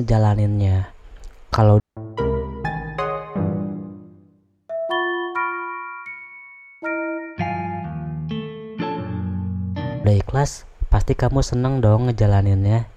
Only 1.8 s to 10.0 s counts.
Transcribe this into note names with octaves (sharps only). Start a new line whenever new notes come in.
A2
C#2 C3 A#4 B5
A1 D#3 G#5 A6
G#4 C#5 D#5 F#5 C6 D#6
G2 A#2 E3 G3
E5
F4 F#5 B5 C#6 A6 G7
B5 C#6 F6 A#6 D7
C#7
E4 D#5 A#5 F6 A#6 D7
G2 F3 F5 G#5
D#2
A3
F3 D4 F4 A4 C#5 A5
F#2 A#2
C2 B2 D#3 D4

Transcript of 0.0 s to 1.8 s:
ngejalaninnya. Kalau